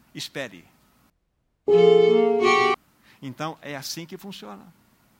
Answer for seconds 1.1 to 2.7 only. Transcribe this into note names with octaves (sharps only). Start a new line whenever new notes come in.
F3 G#4 A4
A#3
F#4 G4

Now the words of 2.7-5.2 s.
Então é assim que funciona.